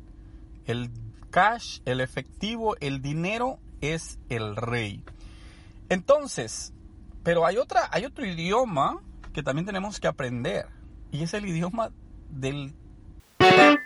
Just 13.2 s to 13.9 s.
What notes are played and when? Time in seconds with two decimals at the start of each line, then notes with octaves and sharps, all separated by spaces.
13.41 F#3 A3 F#4
13.51 F#4
13.57 G3 B3 D4